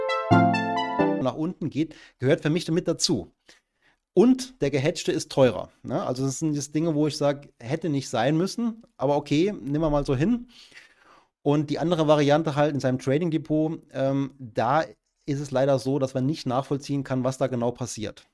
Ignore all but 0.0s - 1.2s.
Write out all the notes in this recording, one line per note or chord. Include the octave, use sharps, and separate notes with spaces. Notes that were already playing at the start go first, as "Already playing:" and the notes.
Already playing: A4 C5
E5
A2 F3 A3 C4 F5
A5
B5
E3 G3 D4 A5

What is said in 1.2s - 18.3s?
nach unten geht, gehört für mich damit dazu. Und der gehatchte ist teurer. Ne? Also das sind jetzt Dinge, wo ich sage, hätte nicht sein müssen, aber okay, nehmen wir mal so hin. Und die andere Variante halt in seinem Trading Depot, ähm, da ist es leider so, dass man nicht nachvollziehen kann, was da genau passiert.